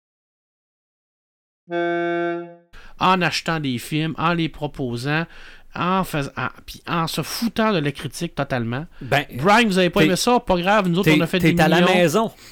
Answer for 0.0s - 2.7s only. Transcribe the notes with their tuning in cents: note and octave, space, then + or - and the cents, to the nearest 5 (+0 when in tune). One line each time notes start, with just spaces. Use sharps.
F3 -30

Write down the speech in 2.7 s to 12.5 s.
en achetant des films, en les proposant, en, puis en se foutant de la critique totalement. Ben, Brian, vous avez pas aimé ça? Pas grave, nous autres, on a fait des t'es à la millions. maison.